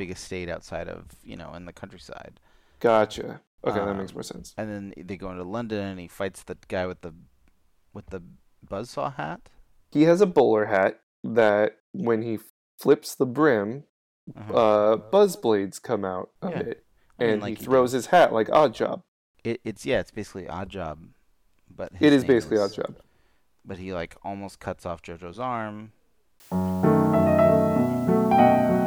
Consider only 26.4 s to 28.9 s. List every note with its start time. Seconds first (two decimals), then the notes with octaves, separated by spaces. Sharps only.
26.52 F#2
26.83 D#3 A3
27.13 F#2 E5
27.26 D#5
27.39 E5
27.45 D#3 A3
27.76 B2
28.07 F#3 A3
28.31 G5
28.38 B2 D#5 F#5
28.69 F#3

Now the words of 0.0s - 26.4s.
big estate outside of you know in the countryside. Gotcha. Okay, that makes Um, more sense. And then they go into London, and he fights the guy with the with the buzzsaw hat. He has a bowler hat that when he flips the brim, Uh-huh. uh, buzz blades come out of Yeah. it, I mean, and like he he throws his hat like Oddjob. It, it's yeah, it's basically Oddjob, but It is basically Oddjob. But he like almost cuts off JoJo's arm.